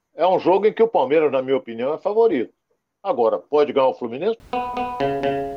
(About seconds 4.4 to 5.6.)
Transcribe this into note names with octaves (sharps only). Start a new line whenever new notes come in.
B3
B3
C#3
C#3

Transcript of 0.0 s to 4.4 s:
é um jogo em que o Palmeiras, na minha opinião, é favorito. Agora, pode ganhar o Fluminense?